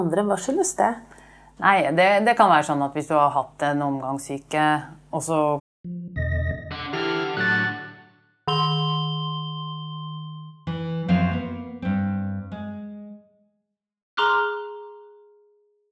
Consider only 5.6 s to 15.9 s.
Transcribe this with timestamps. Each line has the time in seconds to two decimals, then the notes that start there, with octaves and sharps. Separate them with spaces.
5.84 F3
6.16 E2 B2 D3 D#5 A#6
6.71 D4 F#5
6.93 D3 E3 G4 F6
7.37 A2 F#3 F#6 A6
8.47 D#3 C6 G7
10.67 E3
11.08 F#2 F3 F#3 C4 A#4 F5
11.31 A#3 B3
11.82 G2 C4
12.52 G#3
14.17 G#4 A#5 C6 D6 F6 F#6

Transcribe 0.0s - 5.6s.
andre. Hva skyldes det? Nei, det, det, kan være sånn at hvis du har hatt en omgangssyke, og så